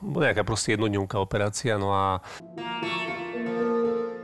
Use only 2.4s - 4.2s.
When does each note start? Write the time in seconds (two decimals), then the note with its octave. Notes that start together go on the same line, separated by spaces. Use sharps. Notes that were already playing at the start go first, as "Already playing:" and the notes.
Already playing: F3 E4
2.56 F3 A#3
2.82 F3 A3
3.08 A3 F4
3.33 A#3
3.46 F3
3.59 A#3
3.84 F3 A4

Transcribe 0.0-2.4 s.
Bola nejaká proste jednodňovká operácia, no a